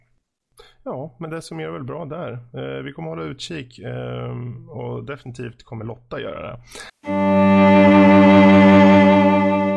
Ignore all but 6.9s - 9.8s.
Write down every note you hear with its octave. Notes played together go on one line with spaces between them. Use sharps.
G2 D4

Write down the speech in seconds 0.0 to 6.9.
Ja, men det som är väl bra där. Eh, vi kommer hålla utkik eh, och definitivt kommer Lotta göra det.